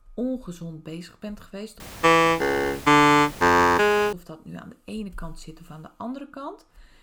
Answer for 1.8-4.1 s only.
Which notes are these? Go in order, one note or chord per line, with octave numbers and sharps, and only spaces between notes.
E3
C#2
D3
F2
G#3